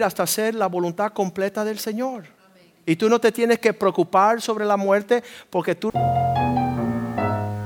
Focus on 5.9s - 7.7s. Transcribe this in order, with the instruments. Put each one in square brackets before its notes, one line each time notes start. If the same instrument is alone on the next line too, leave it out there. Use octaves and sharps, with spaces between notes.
[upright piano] F1 F5
F5
E2 G#5
G5
A#1
G#2 E5